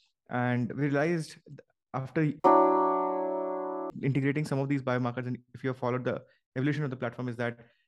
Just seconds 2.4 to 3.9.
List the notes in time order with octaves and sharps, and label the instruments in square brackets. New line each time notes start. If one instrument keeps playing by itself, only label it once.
[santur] F#3 D4 E4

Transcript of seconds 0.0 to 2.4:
And we realized after